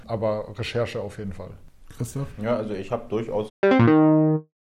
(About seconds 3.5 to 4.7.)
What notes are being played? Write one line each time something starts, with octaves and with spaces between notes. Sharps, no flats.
G3
C4
A#2
D#3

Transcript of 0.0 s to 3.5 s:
Aber Recherche auf jeden Fall. Christoph? Ja, also ich habe durchaus